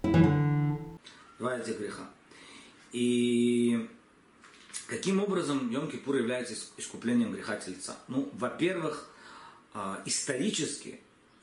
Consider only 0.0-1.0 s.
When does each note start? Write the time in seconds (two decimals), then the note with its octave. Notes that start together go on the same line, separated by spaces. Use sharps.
0.04 E4
0.14 E3
0.23 D3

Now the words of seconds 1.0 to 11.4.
Два этих греха. И каким образом Йом-Кипур является искуплением греха тельца? Ну, во-первых, исторически